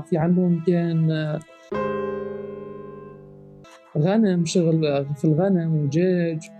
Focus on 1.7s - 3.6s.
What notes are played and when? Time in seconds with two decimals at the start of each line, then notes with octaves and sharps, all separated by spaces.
1.72 G1 G#3 D4 C5 D#6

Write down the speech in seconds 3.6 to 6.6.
غنم شغل في الغنم ودجاج